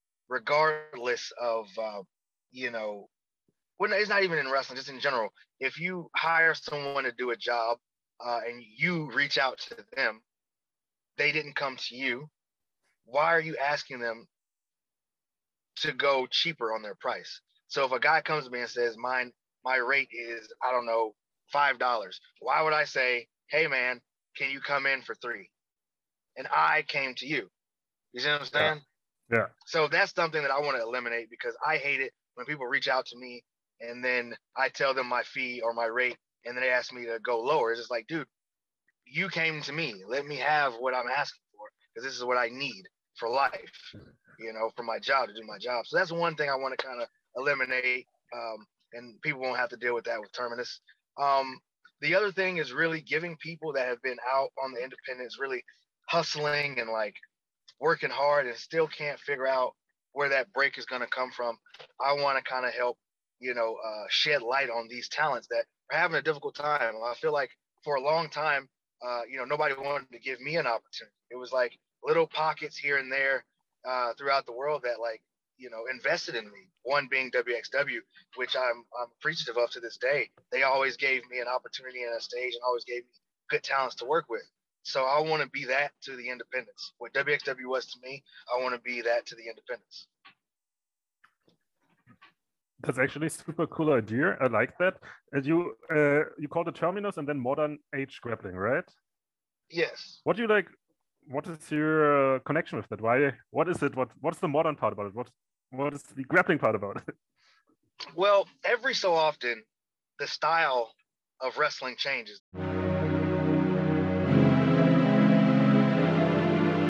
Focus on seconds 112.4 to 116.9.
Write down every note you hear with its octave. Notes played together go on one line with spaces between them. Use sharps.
F#2 D#3 F#3
C#3 E3 G#3 C4 E4
G2 E3 A3 D4 F4